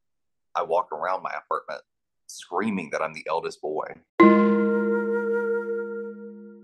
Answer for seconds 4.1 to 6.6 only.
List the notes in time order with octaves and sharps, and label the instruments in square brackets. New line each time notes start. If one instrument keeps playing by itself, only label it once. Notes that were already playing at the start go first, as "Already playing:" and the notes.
[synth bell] G#3 F4 [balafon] E4 [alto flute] A#4